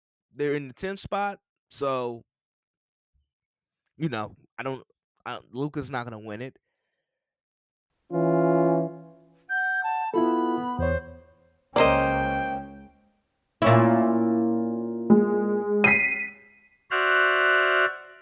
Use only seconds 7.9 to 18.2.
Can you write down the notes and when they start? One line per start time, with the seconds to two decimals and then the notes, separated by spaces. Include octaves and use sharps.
8.12 E3 C#4 F4
9.50 F#5 G6
9.84 A5
10.14 B3 E4 F4 A4 B5
10.79 E2 C5 C#5
11.76 C#2 A#3 C#4 A#4 C5 D5 D#5 G5
13.62 A#2 C#4 E4
15.10 G#3
15.84 B6 C7 D#7
16.91 F#4 C5 D5 E5 F6 F#6